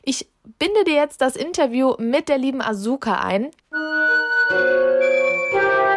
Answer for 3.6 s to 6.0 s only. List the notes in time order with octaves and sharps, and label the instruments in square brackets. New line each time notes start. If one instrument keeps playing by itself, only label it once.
[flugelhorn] D#4 [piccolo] F#6
[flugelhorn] A#4
[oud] F3 B3 F#4 [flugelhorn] C#5
[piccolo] D7
[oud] E3 F3 [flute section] G4 [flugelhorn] A#4